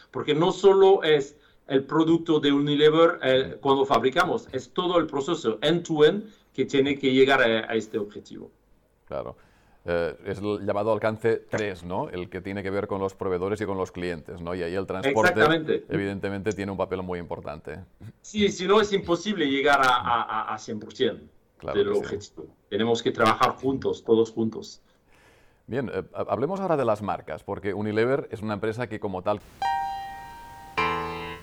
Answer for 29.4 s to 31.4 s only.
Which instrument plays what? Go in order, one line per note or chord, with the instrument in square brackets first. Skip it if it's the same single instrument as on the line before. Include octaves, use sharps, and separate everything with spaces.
[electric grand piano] G5 A#5
E2 A4 B5 C6 D7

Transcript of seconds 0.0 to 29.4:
porque no solo es el producto de Unilever eh, cuando fabricamos, es todo el proceso end-to-end que tiene que llegar a este objetivo. Claro. Eh, es el llamado alcance 3, ¿no? El que tiene que ver con los proveedores y con los clientes, ¿no? Y ahí el transporte, evidentemente, tiene un papel muy importante. Sí, si no es imposible llegar a, a, 100% del objetivo. Tenemos que trabajar juntos, todos juntos. Bien, eh, hablemos ahora de las marcas, porque Unilever es una empresa que como tal